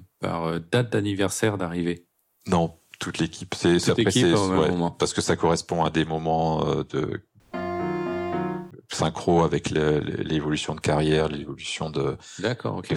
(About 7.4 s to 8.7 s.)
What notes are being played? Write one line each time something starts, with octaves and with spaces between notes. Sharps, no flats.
F#2 F4
D#3 F#3
F#2
D#3 F#3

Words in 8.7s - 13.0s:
synchro avec l'évolution de carrière, l'évolution de, d'accord, okay.